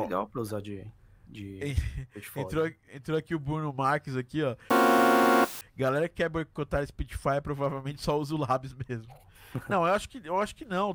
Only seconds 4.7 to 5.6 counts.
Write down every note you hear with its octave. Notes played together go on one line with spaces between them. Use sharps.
A#3 C4 C#4 F4 F#4